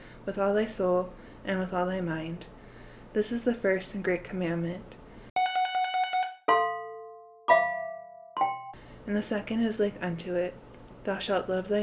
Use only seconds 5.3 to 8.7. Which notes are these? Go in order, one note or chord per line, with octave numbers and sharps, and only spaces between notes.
F#5
A4 F5 C6
E5 F5 B5 D6
G5 C6